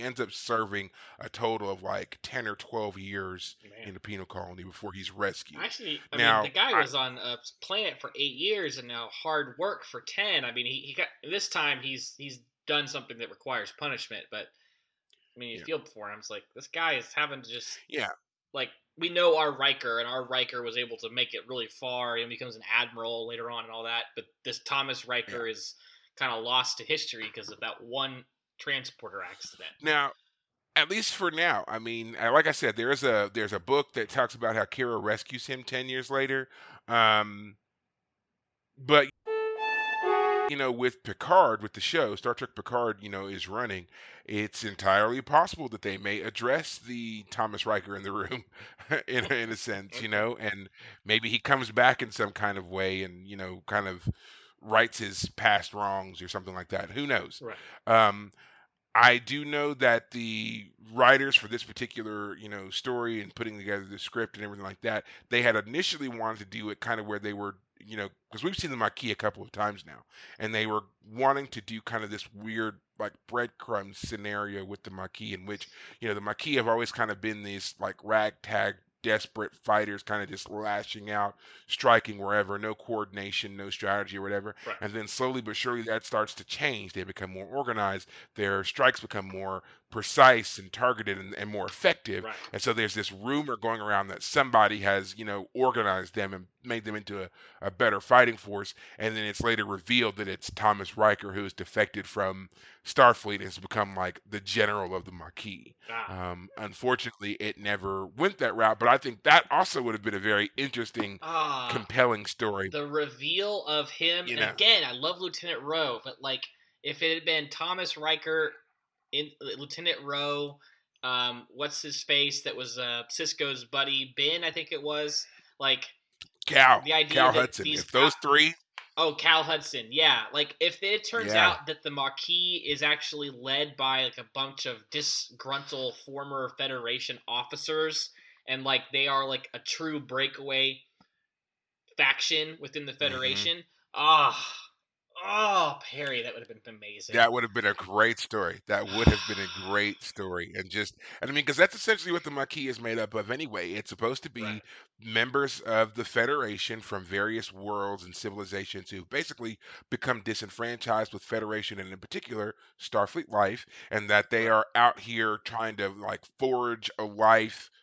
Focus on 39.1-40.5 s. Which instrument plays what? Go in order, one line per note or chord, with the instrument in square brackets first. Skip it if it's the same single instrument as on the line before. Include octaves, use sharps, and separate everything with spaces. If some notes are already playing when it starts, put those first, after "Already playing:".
[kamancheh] A4
A5
F#4 G#4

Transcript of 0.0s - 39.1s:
ends up serving a total of like 10 or 12 years man. in the penal colony before he's rescued. Actually, I Now, mean, the guy I- was on a planet for eight years and now hard work for ten. I mean, he, he got this time he's he's done something that requires punishment. But I mean, you Yeah. feel for him. It's like this guy is having to just Yeah. like we know our Riker, and our Riker was able to make it really far and becomes an admiral later on and all that. But this Thomas Riker is kind of lost to history because of that one transporter accident. Now, at least for now, I mean, uh, like I said, there's a there's a book that talks about how Kira rescues him ten years later. Um, but